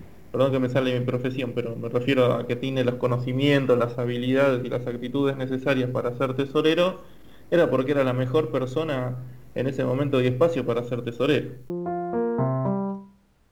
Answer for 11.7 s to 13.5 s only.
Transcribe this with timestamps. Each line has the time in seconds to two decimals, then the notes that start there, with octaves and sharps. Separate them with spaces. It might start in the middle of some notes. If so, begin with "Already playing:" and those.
Already playing: F3
11.86 F4
12.13 A#3
12.38 C3
12.65 G3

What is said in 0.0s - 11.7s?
perdón que me sale mi profesión, pero me refiero a que tiene los conocimientos, las habilidades y las actitudes necesarias para ser tesorero, era porque era la mejor persona en ese momento y espacio para ser tesorero.